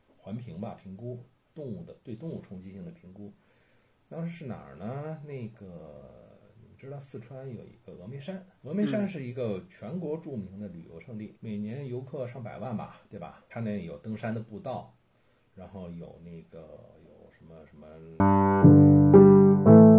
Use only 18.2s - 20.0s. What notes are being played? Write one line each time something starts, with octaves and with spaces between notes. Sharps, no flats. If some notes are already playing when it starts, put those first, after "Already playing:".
Already playing: G2
G2 D3
G3
A2 E3 A3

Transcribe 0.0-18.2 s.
环评吧，评估动物的对动物冲击性的评估。当时是哪儿呢？那个你们知道四川有一个峨眉山，峨眉山是一个全国著名的旅游胜地，每年游客上百万吧，对吧？它那有登山的步道，然后有那个有什么什么